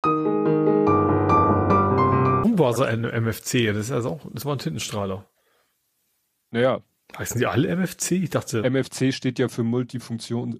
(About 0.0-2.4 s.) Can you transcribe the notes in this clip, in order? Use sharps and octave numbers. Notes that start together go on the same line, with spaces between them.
D#3 D#6
G#3
D#3
G#3
G1 D6
G1
F2 D6
G1
G3 D6
C3
C6
C3
D6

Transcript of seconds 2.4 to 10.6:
einen Browser MFC, das ist also auch, das war ein Tintenstrahler. Naja. Heißen die alle MFC? Ich dachte. MFC steht ja für Multifunktion,